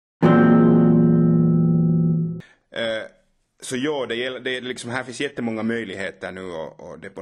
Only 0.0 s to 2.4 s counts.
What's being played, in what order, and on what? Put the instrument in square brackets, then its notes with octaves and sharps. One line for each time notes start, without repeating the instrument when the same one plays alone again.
[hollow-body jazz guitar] E2 A#2 F#3 G#3 C4 C5